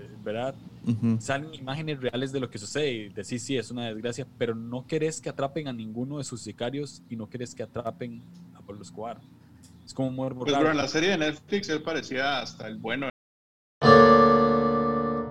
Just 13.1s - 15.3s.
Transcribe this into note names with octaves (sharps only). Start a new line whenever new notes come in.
D2 A#2 G3 D4 C#5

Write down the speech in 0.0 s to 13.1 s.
¿verdad? Salen imágenes reales de lo que sucede y decís, sí, es una desgracia, pero no querés que atrapen a ninguno de sus sicarios y no querés que atrapen a Pablo Escobar. Es como muy Pues pero en la serie de Netflix él parecía hasta el bueno